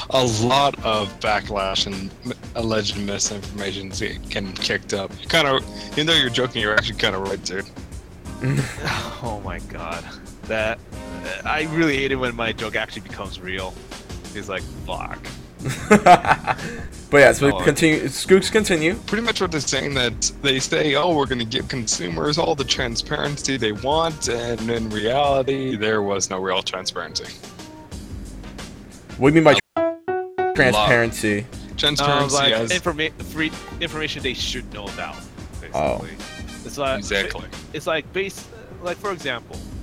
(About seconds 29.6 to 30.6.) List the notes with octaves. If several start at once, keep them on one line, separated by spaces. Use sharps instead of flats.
E4
F#4
F#4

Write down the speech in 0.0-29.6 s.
A lot of backlash and alleged misinformation is getting kicked up. You kind of, even though you're joking, you're actually kind of right, dude. Oh my god, that I really hate it when my joke actually becomes real. It's like fuck. but yeah, so Oh. continue. Skooks, continue. Pretty much what they're saying that they say, oh, we're going to give consumers all the transparency they want, and in reality, there was no real transparency. What do you mean by A lot.